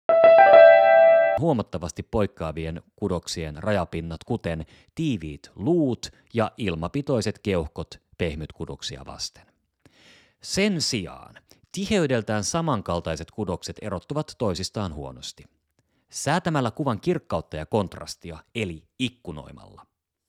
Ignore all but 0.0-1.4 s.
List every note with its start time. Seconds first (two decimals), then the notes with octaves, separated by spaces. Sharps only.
0.09 E5
0.24 E5
0.38 G5
0.46 D5
0.53 E5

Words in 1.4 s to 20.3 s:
huomattavasti poikkeavien kudoksien rajapinnat, kuten tiiviit luut ja ilmapitoiset keuhkot pehmytkudoksia vasten. Sen sijaan Tiheydeltään samankaltaiset kudokset erottuvat toisistaan huonosti. Säätämällä kuvan kirkkautta ja kontrastia, eli ikkunoimalla.